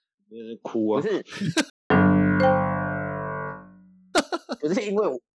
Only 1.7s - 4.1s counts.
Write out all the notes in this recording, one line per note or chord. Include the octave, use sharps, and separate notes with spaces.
G1 F#3 D4
C5 G5